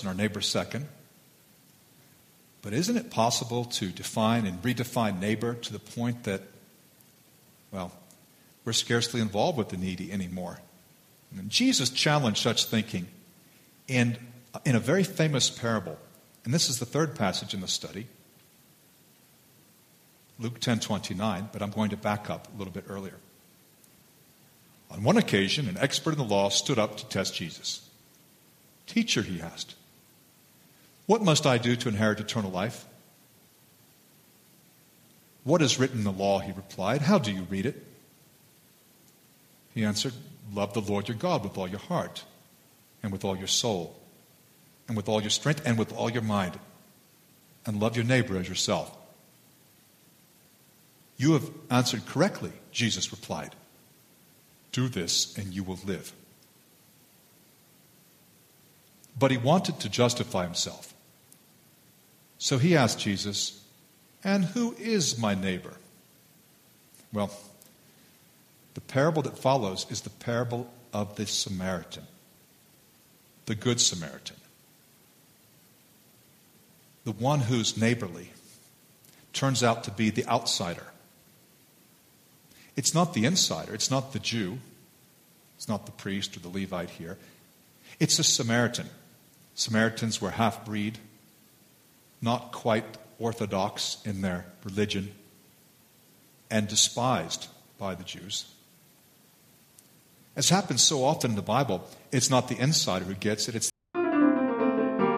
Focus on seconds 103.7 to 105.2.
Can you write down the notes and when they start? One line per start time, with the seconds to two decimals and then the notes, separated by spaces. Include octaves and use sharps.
103.95 F4
104.03 E4
104.12 D4
104.20 C4 E4
104.36 C4
104.48 A#3
104.59 A3 C4
104.77 A3 C4
104.99 G3 A#3